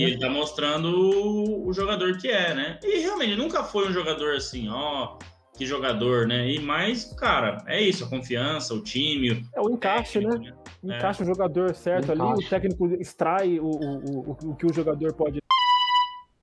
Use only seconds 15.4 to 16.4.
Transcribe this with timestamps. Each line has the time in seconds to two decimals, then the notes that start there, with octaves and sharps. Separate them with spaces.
15.51 C6
15.58 B5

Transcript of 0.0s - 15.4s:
ele tá mostrando o, o, jogador que é, né? E realmente nunca foi um jogador assim, ó, que jogador, né? E mais, cara, é isso, a confiança, o time. É o encaixe, técnico, né? né? Encaixa é. o jogador certo ali, o técnico extrai o, o, o, o que o jogador pode